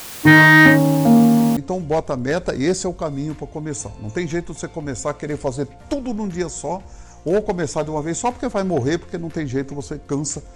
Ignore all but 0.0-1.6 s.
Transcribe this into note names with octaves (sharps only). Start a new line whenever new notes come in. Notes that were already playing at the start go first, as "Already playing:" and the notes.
D#3 D#4
C#4
A#3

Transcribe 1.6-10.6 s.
Então bota a meta e esse é o caminho para começar. Não tem jeito de você começar a querer fazer tudo num dia só ou começar de uma vez só porque vai morrer, porque não tem jeito, você cansa